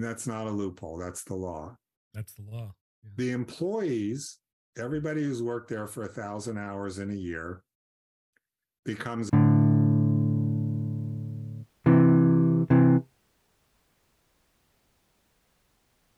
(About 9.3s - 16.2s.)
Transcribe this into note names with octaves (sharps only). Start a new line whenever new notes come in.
A2 D3
C3 E3
C3 E3